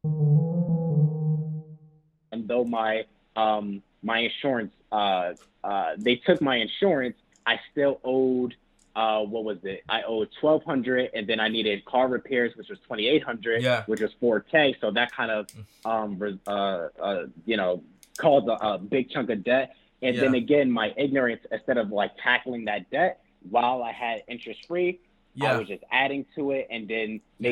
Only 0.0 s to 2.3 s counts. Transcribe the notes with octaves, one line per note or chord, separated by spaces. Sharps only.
D#3
D3
E3
F3
E3
D3
D#3